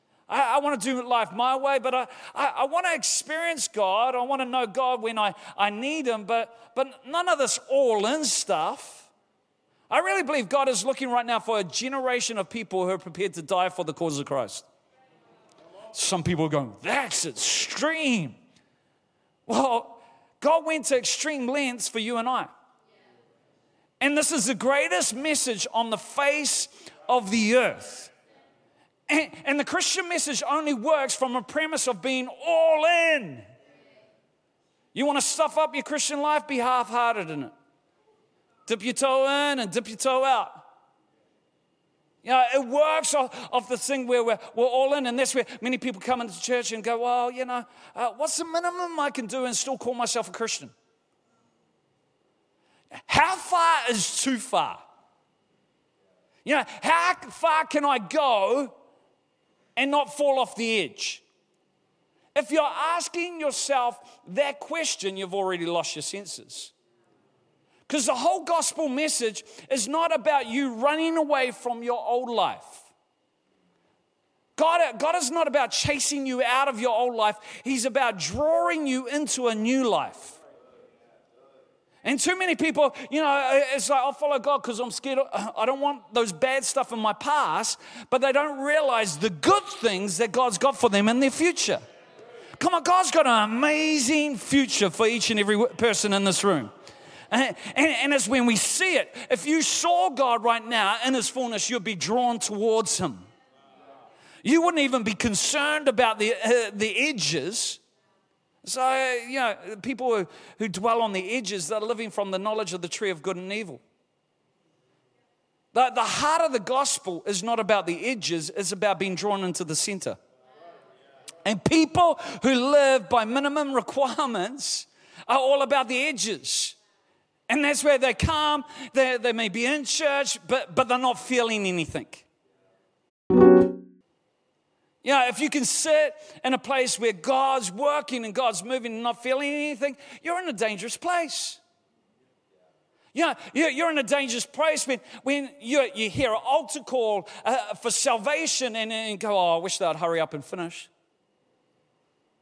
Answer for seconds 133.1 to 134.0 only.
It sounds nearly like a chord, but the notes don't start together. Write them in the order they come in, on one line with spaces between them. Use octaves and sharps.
F#3 B3 G4 F#4 C#4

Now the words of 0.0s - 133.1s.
I, I want to do life my way, but I, I, I want to experience God. I want to know God when I, I need Him, but, but none of this all in stuff. I really believe God is looking right now for a generation of people who are prepared to die for the cause of Christ. Some people are going, that's extreme. Well, God went to extreme lengths for you and I. And this is the greatest message on the face of the earth. And, and, the Christian message only works from a premise of being all in. You want to stuff up your Christian life? Be half hearted in it. Dip your toe in and dip your toe out. You know, it works off, off the thing where we're, we're all in, and that's where many people come into church and go, Well, you know, uh, what's the minimum I can do and still call myself a Christian? How far is too far? You know, how far can I go and not fall off the edge? If you're asking yourself that question, you've already lost your senses. Because the whole gospel message is not about you running away from your old life. God, God is not about chasing you out of your old life, He's about drawing you into a new life. And too many people, you know, it's like, I'll follow God because I'm scared. I don't want those bad stuff in my past, but they don't realize the good things that God's got for them in their future. Come on, God's got an amazing future for each and every person in this room. And, and, it's when we see it. If you saw God right now in His fullness, you'd be drawn towards Him. You wouldn't even be concerned about the, uh, the edges. So, you know, people who, who dwell on the edges, they're living from the knowledge of the tree of good and evil. The, the heart of the gospel is not about the edges, it's about being drawn into the center. And people who live by minimum requirements are all about the edges. And that's where they come, they, they may be in church, but, but they're not feeling anything.